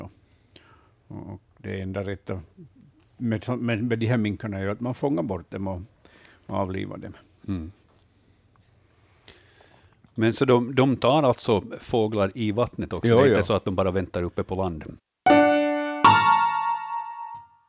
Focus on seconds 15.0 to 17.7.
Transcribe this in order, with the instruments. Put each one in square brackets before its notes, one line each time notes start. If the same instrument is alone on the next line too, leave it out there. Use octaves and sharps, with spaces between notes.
[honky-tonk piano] D4 F#5
A5 A#5 C#6 F6